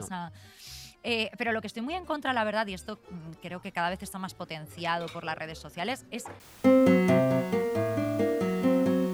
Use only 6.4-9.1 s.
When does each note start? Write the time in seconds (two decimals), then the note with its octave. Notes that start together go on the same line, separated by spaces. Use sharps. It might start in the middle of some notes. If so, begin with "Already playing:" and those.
6.64 C4
6.86 F#3
7.08 C3
7.31 F#3
7.52 A#3
7.75 A2
7.97 D4
8.19 A#3
8.41 F#3
8.63 C4
8.86 F#3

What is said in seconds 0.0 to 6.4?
O sea, Eh, pero lo que estoy muy en contra, la verdad, y esto mm, creo que cada vez está más potenciado por las redes sociales, es